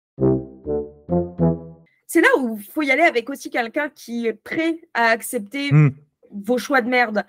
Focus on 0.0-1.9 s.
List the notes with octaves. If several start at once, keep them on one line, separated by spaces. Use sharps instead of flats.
C2 C3
D2 D3
F2 F3
E2 E3